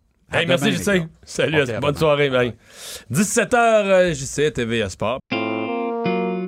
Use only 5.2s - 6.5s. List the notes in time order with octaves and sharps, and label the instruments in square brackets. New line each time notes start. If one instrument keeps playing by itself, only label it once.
[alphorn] A2 [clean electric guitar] C4 F4
[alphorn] A#3
[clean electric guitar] F#3 F4